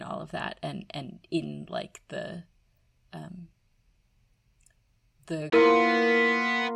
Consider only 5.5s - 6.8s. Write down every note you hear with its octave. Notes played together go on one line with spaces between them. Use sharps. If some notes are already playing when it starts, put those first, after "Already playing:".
A#3 B3 E4 F4 A#4 D#7